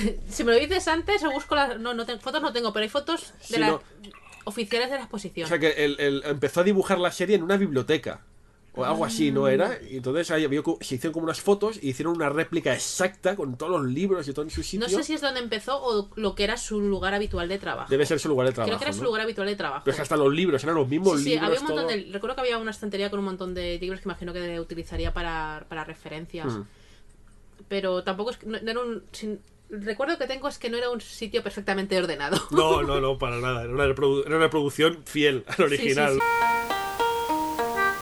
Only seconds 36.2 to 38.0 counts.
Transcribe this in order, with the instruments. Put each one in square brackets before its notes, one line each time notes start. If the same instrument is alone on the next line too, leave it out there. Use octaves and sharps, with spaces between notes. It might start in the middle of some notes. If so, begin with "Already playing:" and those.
Already playing: [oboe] A#4
[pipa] A#3
G4
A#4
D#4
A#3
[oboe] G4